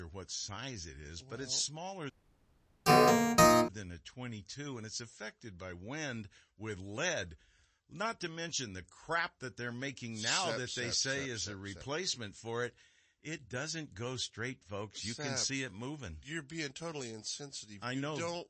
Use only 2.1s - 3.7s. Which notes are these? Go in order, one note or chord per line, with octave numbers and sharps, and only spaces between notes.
B1 B2 D3 G4
A#3
A#2 D#4 D#5 D#6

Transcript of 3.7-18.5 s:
than a 22 and it's affected by wind with lead. Not to mention the crap that they're making now that they say is a replacement for it. It doesn't go straight, folks. You can see it moving. You're being totally insensitive. I You know. don't